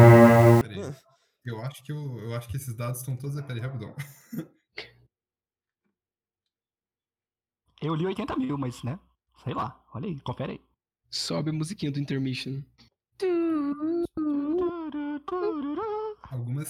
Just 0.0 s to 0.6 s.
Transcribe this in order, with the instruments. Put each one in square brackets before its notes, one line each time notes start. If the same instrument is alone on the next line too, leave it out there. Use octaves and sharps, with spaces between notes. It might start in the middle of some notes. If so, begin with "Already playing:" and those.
Already playing: [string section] A#2